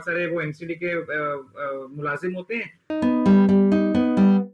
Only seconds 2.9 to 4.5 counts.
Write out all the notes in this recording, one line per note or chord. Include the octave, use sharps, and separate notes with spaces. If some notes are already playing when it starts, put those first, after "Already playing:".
Already playing: D#4
B3
G3
G3
D#4
B3
G3